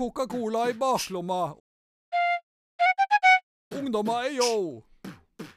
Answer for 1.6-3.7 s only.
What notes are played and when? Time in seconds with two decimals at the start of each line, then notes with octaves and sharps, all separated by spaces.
2.13 F5
2.80 F5
2.86 F#5
2.98 G5
3.11 G#5
3.23 F#5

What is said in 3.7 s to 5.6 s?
Ungdommer er yo.